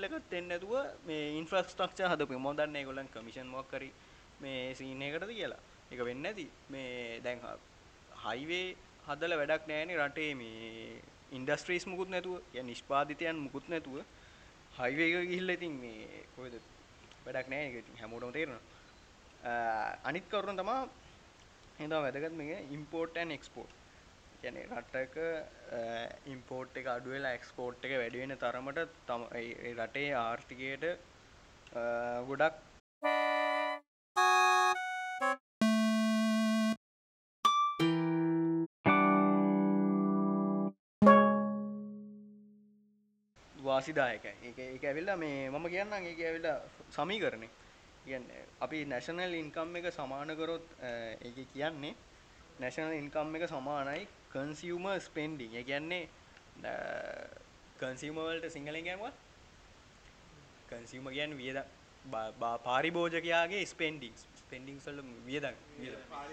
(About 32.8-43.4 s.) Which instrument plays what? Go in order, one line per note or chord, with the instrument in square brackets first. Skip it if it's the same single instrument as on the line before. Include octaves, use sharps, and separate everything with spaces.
[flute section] D4 D#5 F#5 B5
[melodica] F#4 G#5 D#6
F#5
C4 C#5
[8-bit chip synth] A3
[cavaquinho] D6
[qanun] E3 A#4 G5
[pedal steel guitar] E3 G3 D4 F#5 D6
[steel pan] G#3 C#5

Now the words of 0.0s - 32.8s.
එකක් දෙන්නේ නැතුව මේ ඉන්ෆ්‍රාස්ට්‍රක්චර් හදපු මම දන්නේ ඒගොල්ලන් කමිෂන් මොකක් කරි මේ සීන් එකකටද කියලා. ඒක වෙන්නේ නැති. මේ දැන් හයිවේ හදලා වැඩක් නැහැනේ රටේ මේ ඉන්ඩස්ට්‍රීස් මුකුත් නැතුව. يعني නිෂ්පාදිතයන් මුකුත් නැතුව හයිවේ එක ගිහිල්ලා ඉතින් මේ කොහෙද වැඩක් නැහැ ඒක ඉතින් හැමෝටම තේරෙනවා අනිත් කරුණ තමයි එහෙනම් වැදගත් මේක ඉම්පෝර්ට් ඇන්ඩ් එක්ස්පෝර්ට් කියන්නේ රටක ඉම්පෝර්ට් එක අඩු වෙලා එක්ස්පෝර්ට් එක වැඩි වෙන තරමට ඒ රටේ ආර්ථිකයට ගොඩක්